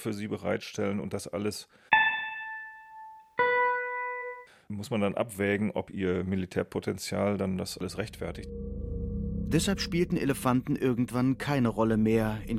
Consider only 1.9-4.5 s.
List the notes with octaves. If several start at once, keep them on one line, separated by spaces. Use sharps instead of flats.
A5
B4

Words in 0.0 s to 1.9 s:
für sie bereitstellen und das alles